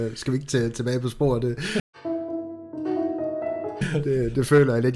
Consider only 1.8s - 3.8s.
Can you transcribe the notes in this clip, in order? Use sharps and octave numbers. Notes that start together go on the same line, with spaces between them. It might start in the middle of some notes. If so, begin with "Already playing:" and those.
E4
E4
D#4
F#4
E4
D#5
E5
G#4